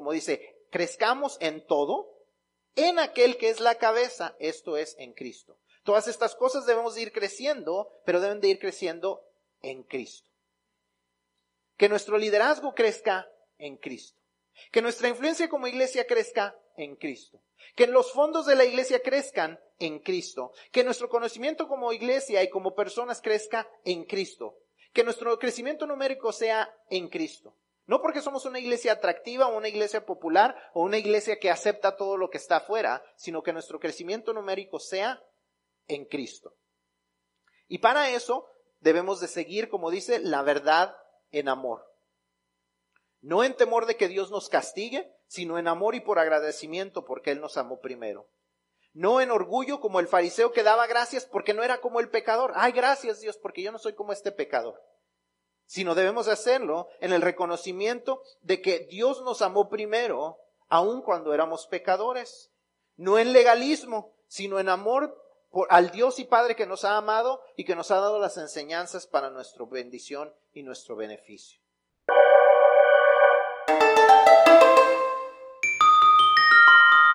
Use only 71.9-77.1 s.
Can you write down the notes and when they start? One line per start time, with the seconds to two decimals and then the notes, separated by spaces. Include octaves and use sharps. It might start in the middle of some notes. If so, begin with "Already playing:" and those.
72.09 B4 C#5 D5 F#5 G5
73.68 D#3
73.81 A4
73.96 A4
74.09 G5
74.26 E5
74.46 E4
74.61 C5
74.77 C5
75.63 D7
75.81 D#6
76.02 D#6
76.19 G7
76.37 A#6
76.51 F6
76.68 C6
76.92 D#6